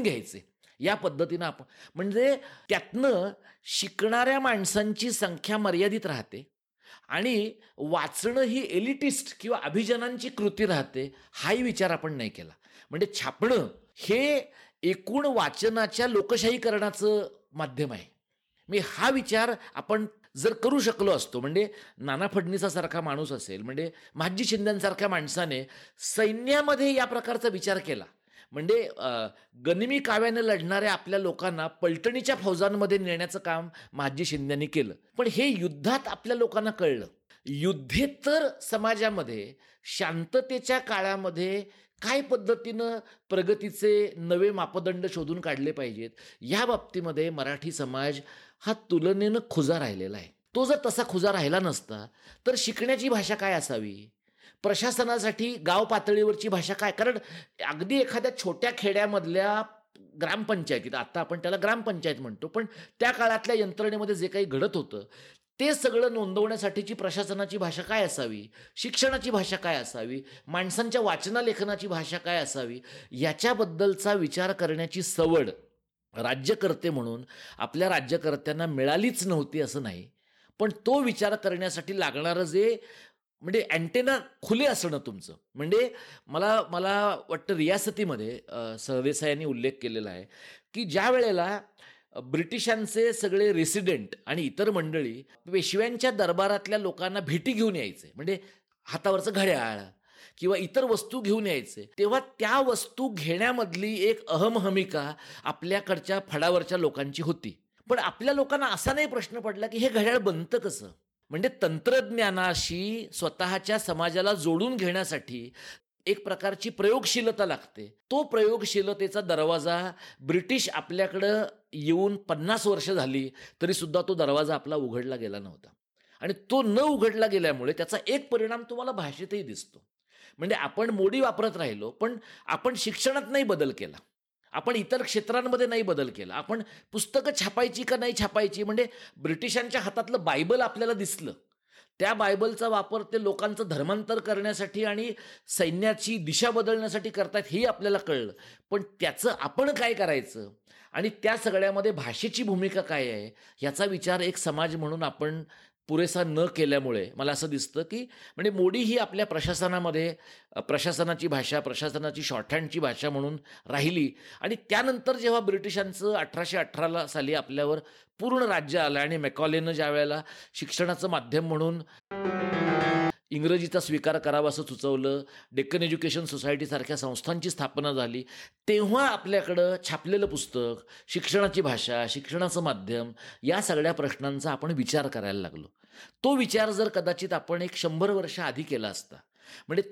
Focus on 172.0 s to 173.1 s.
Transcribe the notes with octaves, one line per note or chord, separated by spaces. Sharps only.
G3
F#3
F3
E3
D#3
E3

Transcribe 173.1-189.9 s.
इंग्रजीचा स्वीकार करावा असं सुचवलं डेक्कन एज्युकेशन सोसायटीसारख्या संस्थांची स्थापना झाली तेव्हा आपल्याकडं छापलेलं पुस्तक शिक्षणाची भाषा शिक्षणाचं माध्यम या सगळ्या प्रश्नांचा आपण विचार करायला लागलो. तो विचार जर कदाचित आपण एक शंभर वर्ष आधी केला असता म्हणजे